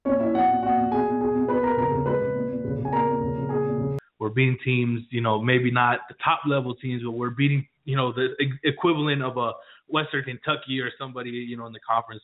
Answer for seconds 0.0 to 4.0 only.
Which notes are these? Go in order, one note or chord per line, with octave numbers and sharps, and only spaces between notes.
A#2 C#4 C#5
A#2 E4 E5
A#2 F#4 F#5
A#2
A#2 F#4 F#5
A#2
B2 G#4 G#5
B2
B2 G#4 G#5
B2
B2 B4 B5
B2 A#4 A#5
C#3 A#4 A#5
C#3
G#3 B4 B5
C#3
A#2
A#2
C#3
C#3
G#5
A#2 A#4 A#5
A#2
C#3
C#3
A#2 G#4 G#5
A#2
C#3